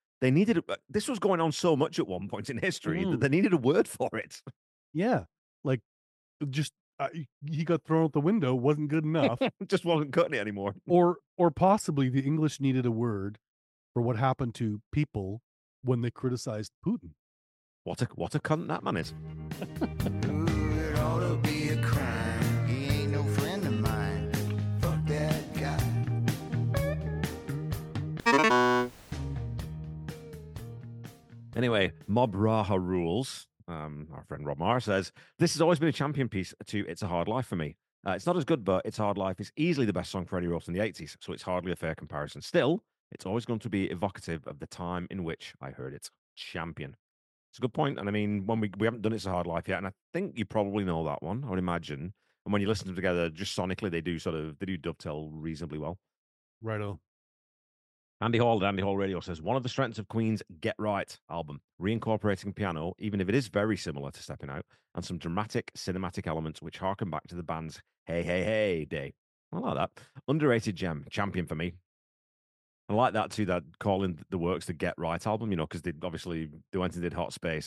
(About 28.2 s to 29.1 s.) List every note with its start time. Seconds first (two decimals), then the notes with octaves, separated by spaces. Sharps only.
28.26 A#3
28.32 C#3
28.38 D#3
28.44 A3
28.50 B2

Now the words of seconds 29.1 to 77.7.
Anyway, Mob Raha rules. Um, our friend Rob Maher says this has always been a champion piece to "It's a Hard Life" for me. Uh, it's not as good, but "It's a Hard Life" is easily the best song Freddie wrote in the '80s, so it's hardly a fair comparison. Still, it's always going to be evocative of the time in which I heard it. Champion. It's a good point, and I mean, when we we haven't done "It's a Hard Life" yet, and I think you probably know that one. I would imagine. And when you listen to them together, just sonically, they do sort of they do dovetail reasonably well. Right Righto. Andy Hall at Andy Hall Radio says one of the strengths of Queen's Get Right album, reincorporating piano, even if it is very similar to Stepping Out, and some dramatic cinematic elements which harken back to the band's Hey Hey Hey day. I like that. Underrated gem, champion for me. I like that too. That calling the works the Get Right album, you know, because they obviously they went and did Hot Space.